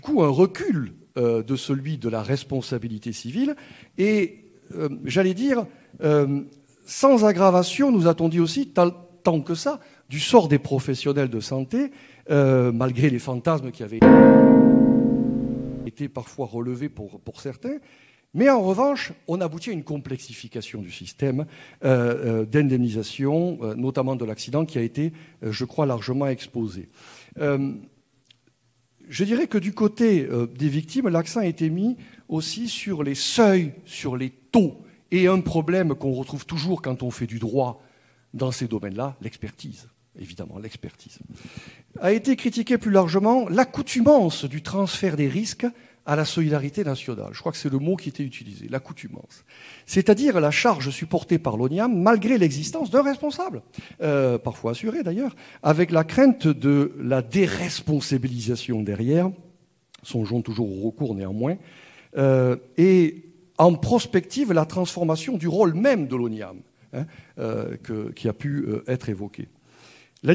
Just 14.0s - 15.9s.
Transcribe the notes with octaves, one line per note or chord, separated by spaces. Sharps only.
C3 D#3 A3 A#3